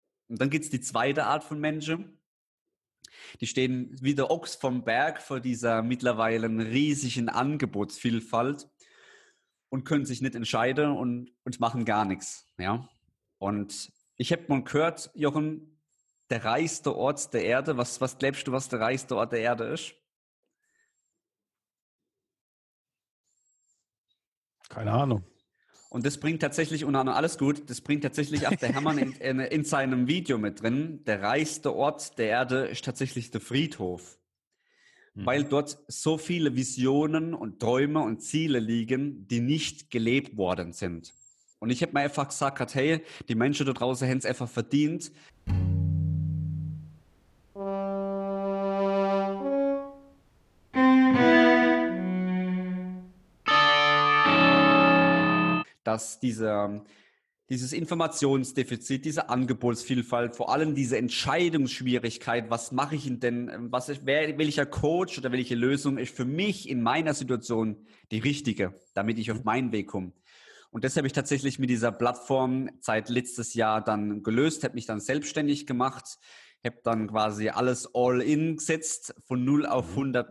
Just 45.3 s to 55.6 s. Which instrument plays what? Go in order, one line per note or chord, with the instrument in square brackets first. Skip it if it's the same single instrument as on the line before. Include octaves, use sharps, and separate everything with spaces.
[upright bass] F#2 D#3
[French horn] G3
C#4
[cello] C4
B3 E4
F#3
[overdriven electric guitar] A4 D5 [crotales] D#6 A6 G7
[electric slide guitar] F3 G#3 D#4 [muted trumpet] C#4 [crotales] A6 E7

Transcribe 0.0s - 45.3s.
Und dann gibt's die zweite Art von Menschen, die stehen wie der Ochs vom Berg vor dieser mittlerweile riesigen Angebotsvielfalt und können sich nicht entscheiden und, und machen gar nichts. Ja. Und ich habe mal gehört, Jochen, der reichste Ort der Erde, was, was glaubst du, was der reichste Ort der Erde ist? Keine Ahnung. Und das bringt tatsächlich, und alles gut, das bringt tatsächlich auch der Hermann in, in, in, seinem Video mit drin. Der reichste Ort der Erde ist tatsächlich der Friedhof. Mhm. Weil dort so viele Visionen und Träume und Ziele liegen, die nicht gelebt worden sind. Und ich habe mir einfach gesagt, hey, die Menschen da draußen haben es einfach verdient,